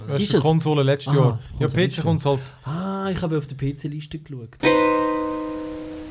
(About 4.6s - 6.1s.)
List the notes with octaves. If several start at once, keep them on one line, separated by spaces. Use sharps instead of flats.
D#4 B4 C5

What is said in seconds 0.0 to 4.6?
Es Ist die es? Konsole letztes Aha, Jahr. Ja, PC kommt halt. ah, ich habe auf der PC-Liste geschaut.